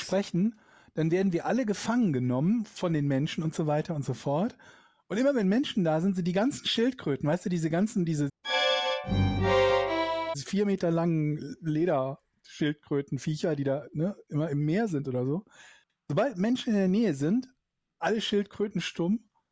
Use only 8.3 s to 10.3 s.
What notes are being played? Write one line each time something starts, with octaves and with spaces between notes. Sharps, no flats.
C5 D5 F#5 A5 D6 G#6
G1 F#2 G5
G4 C5 C#5 F5 A#5
E4